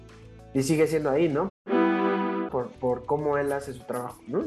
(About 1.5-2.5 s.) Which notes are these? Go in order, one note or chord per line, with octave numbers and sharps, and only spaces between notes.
G3 B3 E4